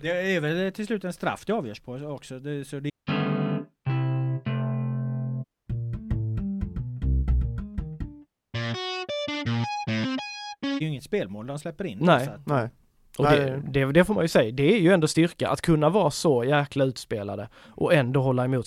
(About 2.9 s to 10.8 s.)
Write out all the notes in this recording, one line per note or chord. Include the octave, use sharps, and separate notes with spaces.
D3 D#3 G3 A3 B3 C#4
C3 E4
C3 A3
A#2
A3
A2
G3
F2
B2
C2
B1
A#2
G#3
D#3
D4
A#2
F#4
D5
D4
A#2
G#5
A2
C4
G#5
C#4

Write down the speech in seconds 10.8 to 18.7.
ju inget spelmål de släpper in. Nej, nej. Och det, det, det, får man ju säga, det är ju ändå styrka att kunna vara så jäkla utspelade och ändå hålla emot.